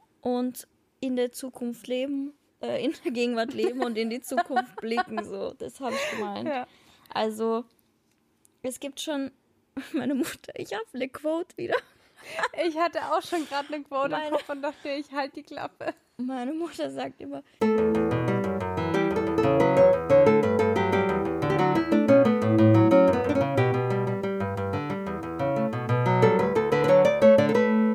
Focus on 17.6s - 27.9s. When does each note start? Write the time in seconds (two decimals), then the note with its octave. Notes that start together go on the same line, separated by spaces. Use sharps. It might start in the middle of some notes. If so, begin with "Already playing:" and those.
17.61 A3 A4
17.78 E2
17.95 E2
18.11 B2
18.28 G3
18.44 F#2
18.60 F#2
18.77 E3
18.94 G3 G4
19.11 E2
19.16 A4
19.27 E2
19.38 A4
19.43 C#3
19.60 F#3 B4
19.77 E2 C#5
19.93 E2
20.10 D3 C#5
20.26 A3 A4
20.43 G2 B4
20.59 G2 A4
20.76 F#3 G4
20.92 G3 G4
21.09 E2
21.25 E2
21.42 D3
21.50 G4
21.59 F#3 F#4
21.75 E2 E4
21.91 A3 D4
22.08 B2 C#4
22.25 A3 B3
22.42 A2
22.58 A2
22.74 F#3
22.91 F#3 C#4
23.08 F#2
23.13 B3
23.24 F#2 D4
23.35 C#4
23.41 C#3
23.57 B2 G4
23.74 B2
23.90 G3
24.07 G3
24.23 G3
24.40 G2
24.57 G2
24.73 D3
24.90 G3
25.06 E2
25.23 E2
25.39 C#3
25.56 A3
25.73 B2
25.89 B2
26.06 F#3
26.22 G3 A4
26.39 D2 B4
26.55 D2 A4
26.72 D3 B4
26.84 B4
26.88 F#3 C#5
27.05 D2 D5
27.22 A3 C#5
27.38 D3 D5
27.49 A4
27.54 A3 B4